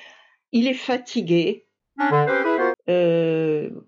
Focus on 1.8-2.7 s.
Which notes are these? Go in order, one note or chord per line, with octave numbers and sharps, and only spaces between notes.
C#4 D4
D3
C4 C#4 G4 B4 C5
E4 G#4 B4
A#3 B3 F4 F#4 C5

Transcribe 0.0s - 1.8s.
Il est fatigué.